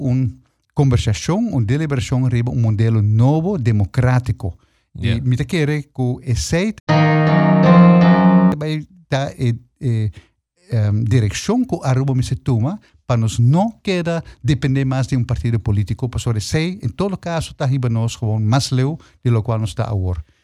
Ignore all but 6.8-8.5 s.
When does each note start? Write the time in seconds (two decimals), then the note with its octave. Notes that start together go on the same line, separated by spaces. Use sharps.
6.89 D#3 A#3 D#4
7.27 F#2
7.63 F3 C4
8.01 F#2